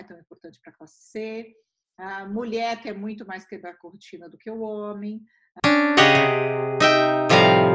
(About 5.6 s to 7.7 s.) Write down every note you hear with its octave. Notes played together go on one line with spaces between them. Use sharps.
C#4 D4
C#3 G4 G#4 C#5 D#5 F#5
C3
D#4 E5 G5
A2 C3 F3 G3 F5 A#5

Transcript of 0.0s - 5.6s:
tão importante para a classe C. A mulher quer muito mais quebrar a cortina do que o homem,